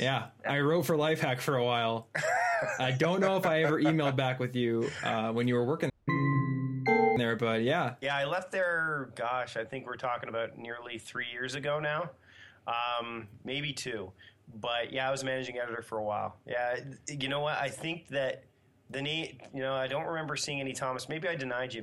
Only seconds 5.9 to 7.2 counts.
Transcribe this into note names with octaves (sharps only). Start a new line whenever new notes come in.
C#3 E3 C6 B6
C3
A#3 A4 G5 C7